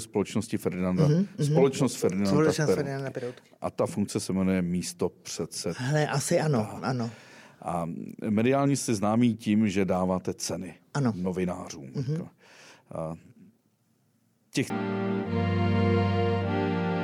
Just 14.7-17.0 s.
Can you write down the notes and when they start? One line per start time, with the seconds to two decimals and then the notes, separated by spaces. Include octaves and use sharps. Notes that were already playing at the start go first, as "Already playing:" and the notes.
Already playing: A2 G3 A#3 D4 G4
15.26 G2 F3 A#3 F4 A#4
16.45 F3 A#3 D4 G4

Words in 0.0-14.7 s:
společnosti Ferdinanda. Mm-hmm. Společnost Ferdinanda, Společnost Ferdinanda A ta funkce se jmenuje místo předsed. Hele, asi ano, a, ano. A mediálně jste známí tím, že dáváte ceny ano. novinářům. Mm-hmm. A těch